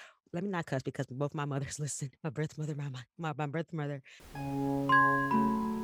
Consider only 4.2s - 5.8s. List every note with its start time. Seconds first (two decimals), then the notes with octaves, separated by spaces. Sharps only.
4.35 C#3 G#5
4.89 C6 G#6
5.31 F#3 A3 B5